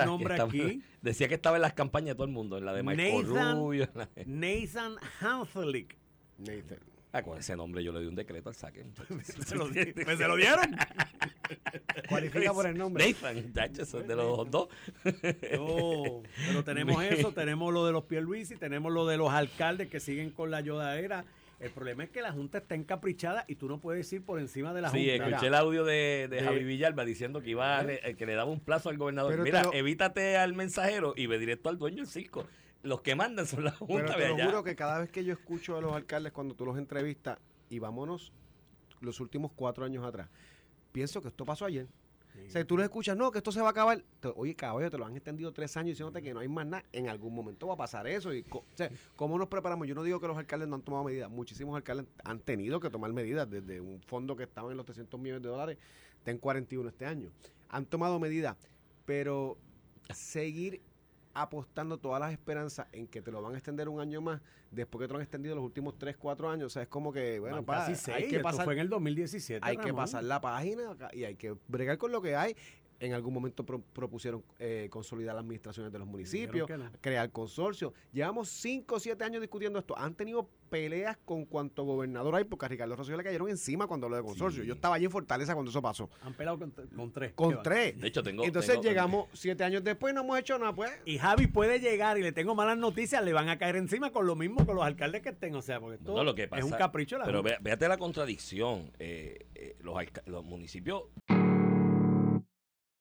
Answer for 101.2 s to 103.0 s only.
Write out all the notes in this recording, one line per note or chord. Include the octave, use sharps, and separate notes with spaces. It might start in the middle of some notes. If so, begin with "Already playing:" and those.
A2 D3 F#3 G#4 A#4